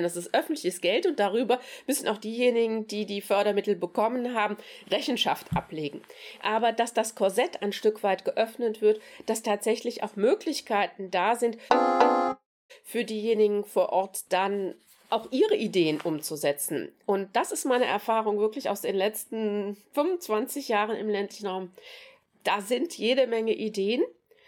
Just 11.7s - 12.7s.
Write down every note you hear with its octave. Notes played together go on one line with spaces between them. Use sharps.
B3 C4 D4 F4 G#4
B3 D4